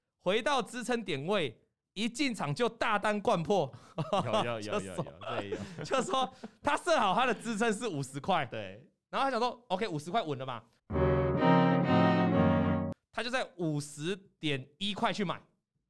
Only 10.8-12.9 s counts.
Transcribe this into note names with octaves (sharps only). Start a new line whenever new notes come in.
D#2 C#3 F#3
C#3 F3 C4 D#4 A#4
A2 F3 C4 D#4 F#4
F#2 D#3 A#3 C#4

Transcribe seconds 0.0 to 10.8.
回到支撑点位，一进场就大单灌破，有有有 有有，对有， 就说 他设好他的支撑是五十块，对，然后他想说，OK，五十块稳了嘛，